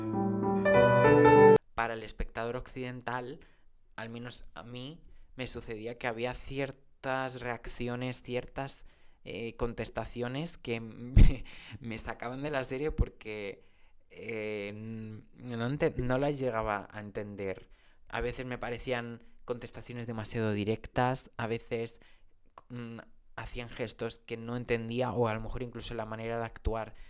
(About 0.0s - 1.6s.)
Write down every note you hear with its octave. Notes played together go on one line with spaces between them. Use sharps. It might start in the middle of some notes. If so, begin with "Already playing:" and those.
Already playing: A2 A3
G3
G3
D5
B2 B4
D3 A4
A4
G3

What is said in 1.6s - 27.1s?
para el espectador occidental, al menos a mí, me sucedía que había ciertas reacciones, ciertas eh, contestaciones que me, sacaban de la serie porque eh, no, no las llegaba a entender. A veces me parecían contestaciones demasiado directas, a veces mm, hacían gestos que no entendía o a lo mejor incluso la manera de actuar